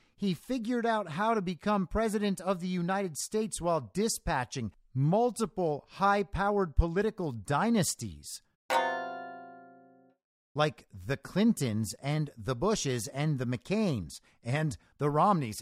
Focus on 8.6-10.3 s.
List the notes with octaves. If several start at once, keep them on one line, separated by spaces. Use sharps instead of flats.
C3 F#3 B3 F4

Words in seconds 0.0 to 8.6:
He figured out how to become president of the United States while dispatching multiple high powered political dynasties